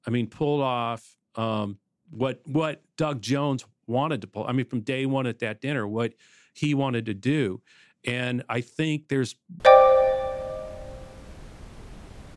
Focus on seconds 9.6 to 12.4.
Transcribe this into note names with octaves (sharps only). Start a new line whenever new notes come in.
C5 D5 D#5 G5 D6